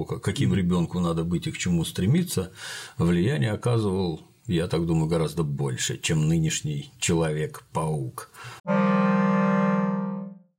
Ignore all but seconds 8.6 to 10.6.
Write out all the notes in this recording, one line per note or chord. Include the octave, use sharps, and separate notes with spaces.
D#3 F3 G3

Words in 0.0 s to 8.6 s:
каким ребенку надо быть и к чему стремиться, влияние оказывал, я так думаю, гораздо больше, чем нынешний человек-паук.